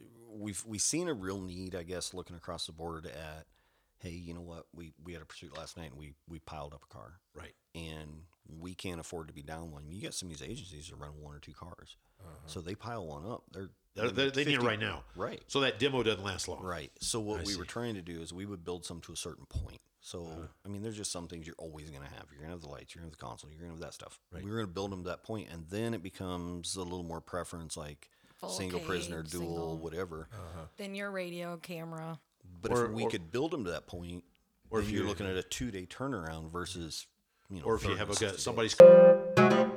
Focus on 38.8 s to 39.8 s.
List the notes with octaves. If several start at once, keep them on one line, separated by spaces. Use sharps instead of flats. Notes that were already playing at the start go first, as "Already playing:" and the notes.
Already playing: F3 G3
F#3 G#3
F3 G3